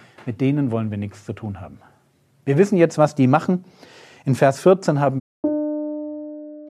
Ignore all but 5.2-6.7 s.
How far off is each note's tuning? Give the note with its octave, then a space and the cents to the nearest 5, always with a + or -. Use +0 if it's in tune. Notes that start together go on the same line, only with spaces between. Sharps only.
D4 +40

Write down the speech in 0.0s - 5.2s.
mit denen wollen wir nichts zu tun haben. Wir wissen jetzt, was die machen. In Vers 14 haben